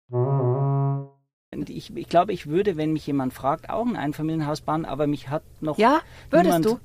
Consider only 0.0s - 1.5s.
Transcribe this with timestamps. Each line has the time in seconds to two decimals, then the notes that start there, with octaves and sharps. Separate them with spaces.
0.12 B2
0.27 C#3
0.42 B2
0.56 C#3